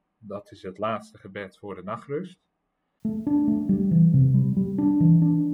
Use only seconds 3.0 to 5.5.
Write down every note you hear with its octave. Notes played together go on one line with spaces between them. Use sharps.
A3
D4
A3
G3
E3
C3
G3
G3
D4
E3
D4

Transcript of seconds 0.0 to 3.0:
dat is het laatste gebed voor de nachtrust,